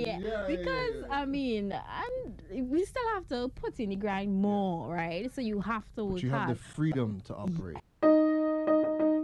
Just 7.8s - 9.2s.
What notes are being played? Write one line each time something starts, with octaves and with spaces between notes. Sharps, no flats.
D#4 D#5
D#4 D#5
D#4 D#5
D#4 D#5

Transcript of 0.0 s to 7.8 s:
it. Yeah, Yeah, yeah, because yeah, yeah. I mean, and we still have to put in the grind more, right? So you have to work But you have hard. the freedom to operate.